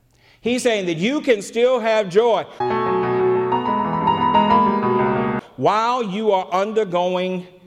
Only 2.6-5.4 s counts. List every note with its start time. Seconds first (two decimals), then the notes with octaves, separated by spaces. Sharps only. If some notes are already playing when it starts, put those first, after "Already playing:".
Already playing: B2 G#5
2.70 A3
2.86 F#3
3.03 B2
3.19 B2
3.35 A3
3.52 B3 A#5
3.66 G#3 B5
3.79 A#5
3.84 E3
3.93 B5
4.01 G2
4.07 A#5
4.17 B3 B5
4.34 G#3 A#5
4.50 A#3 B5
4.66 G3
4.83 B2
4.99 C#2
5.16 A#3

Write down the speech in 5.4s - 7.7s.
while you are undergoing